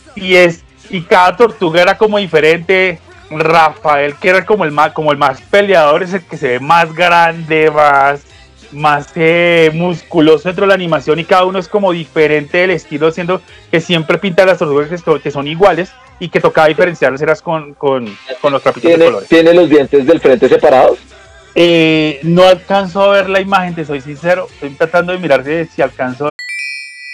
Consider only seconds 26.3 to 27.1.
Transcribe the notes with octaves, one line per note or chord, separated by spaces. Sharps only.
B6
D7
D#7